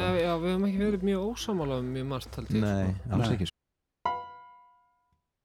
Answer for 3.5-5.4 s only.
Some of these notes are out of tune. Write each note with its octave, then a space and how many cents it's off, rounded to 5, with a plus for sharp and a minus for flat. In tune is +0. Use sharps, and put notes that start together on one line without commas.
F5 +25 B5 +0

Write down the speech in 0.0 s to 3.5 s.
nei, já, við höfum ekki verið mjög ósamála um mjög margt Nei, alls Nei. ekki